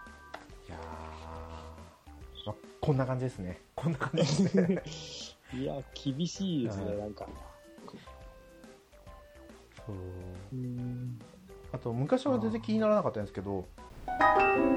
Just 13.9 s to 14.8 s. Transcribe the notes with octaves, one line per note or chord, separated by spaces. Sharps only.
F#5
D#5 G5 G#5 B5 D#6 A#6
G4 F6 E7
C4 C#4 E4 C#5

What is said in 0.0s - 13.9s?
いやー、まあ、こんな感じですね。こんな感じですねいや、厳しいですね、はいなんか。そううん。あと昔は全然気にならなかったんですけど